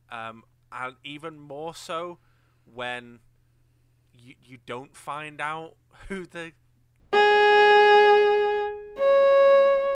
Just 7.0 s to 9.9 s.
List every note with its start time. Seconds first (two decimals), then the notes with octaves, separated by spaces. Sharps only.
7.13 G#4
8.99 C#5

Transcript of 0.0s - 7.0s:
Um, and even more so when you you don't find out who the